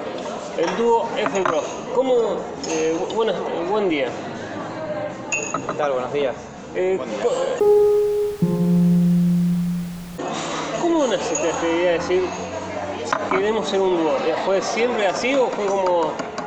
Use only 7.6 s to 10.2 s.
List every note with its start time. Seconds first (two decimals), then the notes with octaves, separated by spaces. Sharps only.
7.61 G#4
8.42 F3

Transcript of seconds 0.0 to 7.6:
el dúo F Bros. ¿Cómo? eh, bu- buenas- buen día. ¿Qué tal? Buenos días. Eh,